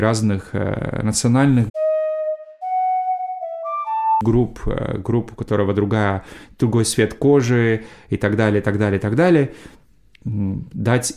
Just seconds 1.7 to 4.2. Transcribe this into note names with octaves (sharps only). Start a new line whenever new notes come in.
D#5
F#5
E5
D6
A5